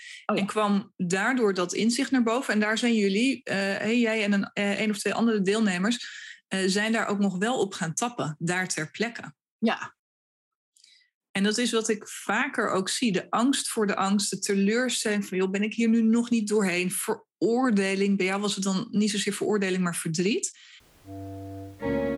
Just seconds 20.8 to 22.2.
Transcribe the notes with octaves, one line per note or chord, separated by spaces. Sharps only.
G2
D2 A#2 C#4 A#4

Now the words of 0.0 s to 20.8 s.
Oh ja. En kwam daardoor dat inzicht naar boven. En daar zijn jullie, uh, hey, jij en een, uh, een of twee andere deelnemers, zijn daar ook nog wel op gaan tappen, daar ter plekke. Ja. En dat is wat ik vaker ook zie. De angst voor de angst, de teleurstelling van, joh, ben ik hier nu nog niet doorheen? Veroordeling, bij jou was het dan niet zozeer veroordeling, maar verdriet.